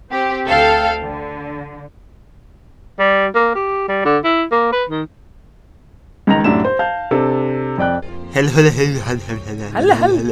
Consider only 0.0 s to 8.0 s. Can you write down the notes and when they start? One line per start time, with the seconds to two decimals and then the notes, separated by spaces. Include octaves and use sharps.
0.11 C4 G4
0.46 D2 A4 F5 G5 A5
1.03 D3
2.99 G3
3.35 A#3
3.55 G4
3.88 G3
4.05 D3
4.24 E4
4.52 A#3
4.72 B4
4.89 D#3
6.27 C#2 D#3 A#5 A#6 F7
6.44 C2 F#2 A2 D4 E5 E7
6.65 C5
6.79 F5 A5 G6
7.11 C3 D4 A4
7.78 F2 D5 G5 F#6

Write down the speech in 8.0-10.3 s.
هل هل هل هل هل هل هل.